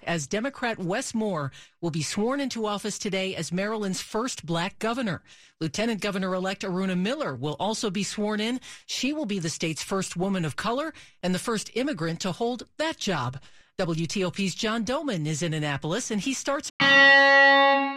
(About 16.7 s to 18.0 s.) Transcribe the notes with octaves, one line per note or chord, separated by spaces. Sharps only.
C#4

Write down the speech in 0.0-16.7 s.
as Democrat Wes Moore will be sworn into office today as Maryland's first black governor. Lieutenant Governor elect Aruna Miller will also be sworn in. She will be the state's first woman of color and the first immigrant to hold that job. WTOP's John Domen is in Annapolis, and he starts